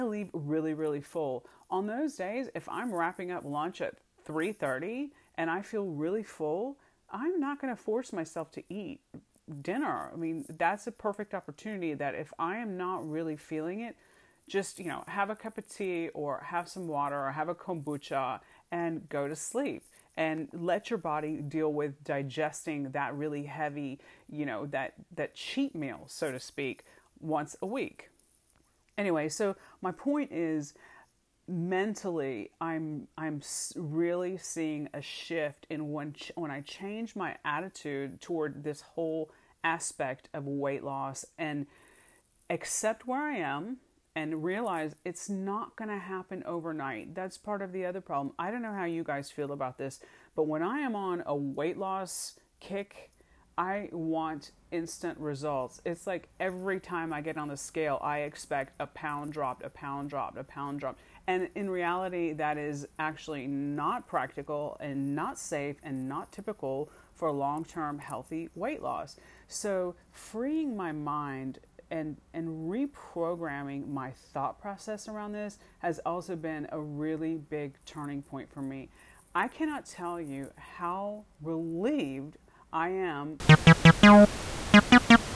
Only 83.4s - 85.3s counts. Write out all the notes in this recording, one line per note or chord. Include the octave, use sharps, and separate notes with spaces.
D#3
E3
E3
G#3
G#3
B3
A#3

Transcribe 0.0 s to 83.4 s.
leave really, really full. On those days, if I'm wrapping up lunch at 3.30 and I feel really full, I'm not going to force myself to eat dinner. I mean, that's a perfect opportunity that if I am not really feeling it, just, you know, have a cup of tea or have some water or have a kombucha and go to sleep and let your body deal with digesting that really heavy, you know, that that cheat meal, so to speak, once a week. Anyway, so my point is mentally i'm i'm really seeing a shift in when when i change my attitude toward this whole aspect of weight loss and accept where i am and realize it's not going to happen overnight that's part of the other problem i don't know how you guys feel about this but when i am on a weight loss kick I want instant results. It's like every time I get on the scale, I expect a pound dropped, a pound dropped, a pound dropped. And in reality, that is actually not practical and not safe and not typical for long term healthy weight loss. So, freeing my mind and, and reprogramming my thought process around this has also been a really big turning point for me. I cannot tell you how relieved I am